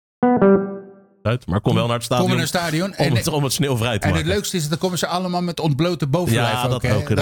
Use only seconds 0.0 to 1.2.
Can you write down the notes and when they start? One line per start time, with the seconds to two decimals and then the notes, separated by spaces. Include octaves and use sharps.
0.23 B3
0.42 G3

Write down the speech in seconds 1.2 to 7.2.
uit, maar kom wel naar het stadion. Kom in een stadion. Om En, het, om het sneeuwvrij te en maken. het leukste is, dan komen ze allemaal met ontblote bovenlijf ja, ook. dat ook.